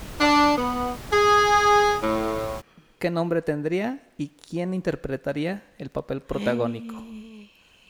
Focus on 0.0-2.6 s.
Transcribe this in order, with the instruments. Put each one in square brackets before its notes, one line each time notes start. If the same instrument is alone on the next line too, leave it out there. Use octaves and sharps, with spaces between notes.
[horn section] D4
B3
G#4
A2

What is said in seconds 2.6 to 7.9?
¿qué nombre tendría y quién interpretaría el papel protagónico?